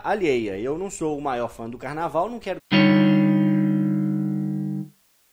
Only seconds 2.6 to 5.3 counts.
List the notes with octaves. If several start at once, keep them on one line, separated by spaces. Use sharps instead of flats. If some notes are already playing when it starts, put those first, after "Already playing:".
D3 G3 D#4 F4 C#5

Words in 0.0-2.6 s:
alheia. Eu não sou o maior fã do carnaval, não quero